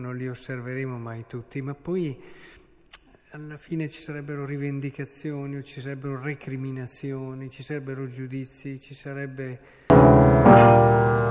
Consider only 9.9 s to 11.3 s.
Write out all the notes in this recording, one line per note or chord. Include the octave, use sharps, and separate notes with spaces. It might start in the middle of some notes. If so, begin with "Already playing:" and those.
Already playing: D2 C3 E3 G#3 C#4
A#2 G3 A#3